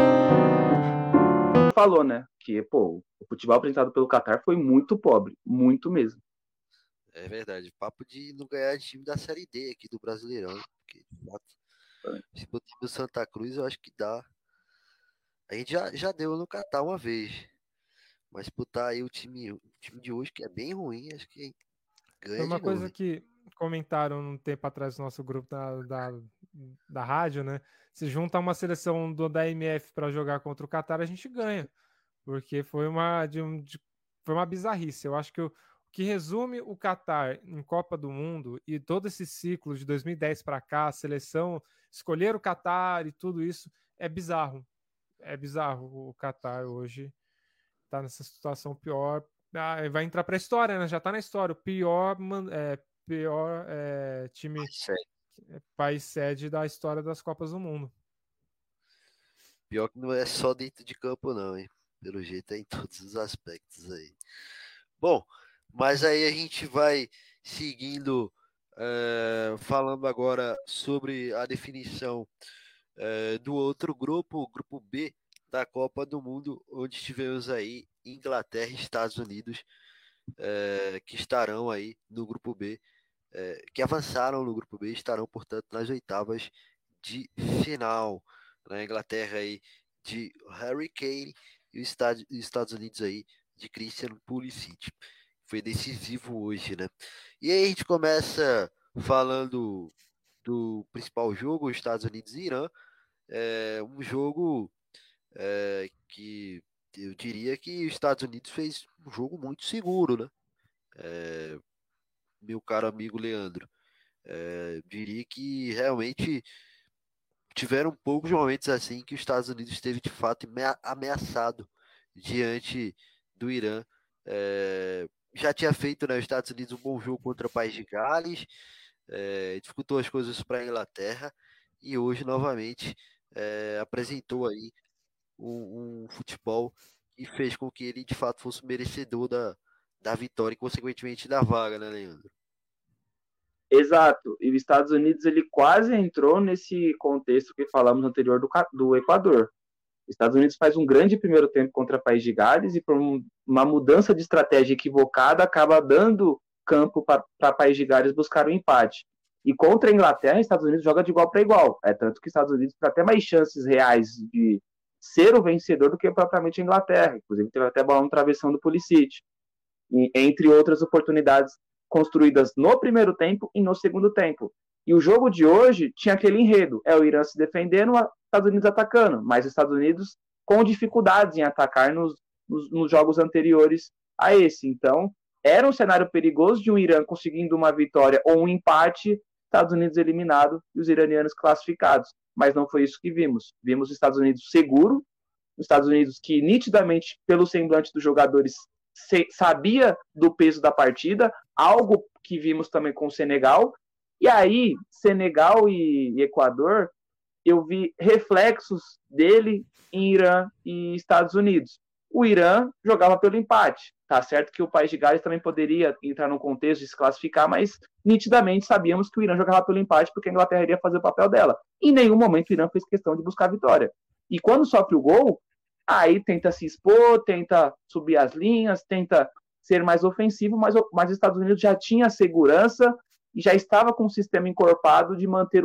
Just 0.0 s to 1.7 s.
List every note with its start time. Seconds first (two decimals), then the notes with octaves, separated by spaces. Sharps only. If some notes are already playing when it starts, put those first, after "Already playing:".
Already playing: C3 C4 D4 D#4
0.29 D#3 F#3 B3
0.70 D3
1.13 F#3 A3 D4 F4
1.55 E3 B3